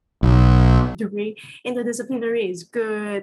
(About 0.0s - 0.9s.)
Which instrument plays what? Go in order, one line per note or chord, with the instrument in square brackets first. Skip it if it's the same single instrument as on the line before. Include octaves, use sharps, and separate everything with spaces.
[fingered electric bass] B1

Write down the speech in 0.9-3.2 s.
doing. Interdisciplinary is good.